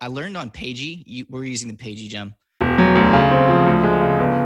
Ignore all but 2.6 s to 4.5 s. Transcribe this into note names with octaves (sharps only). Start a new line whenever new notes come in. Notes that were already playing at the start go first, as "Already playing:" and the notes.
E1
F#3
D2
C#3
C4
F3
D2
G#3
C#3
G1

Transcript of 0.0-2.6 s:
I learned on Pagy. You, we're using the Pagy gem.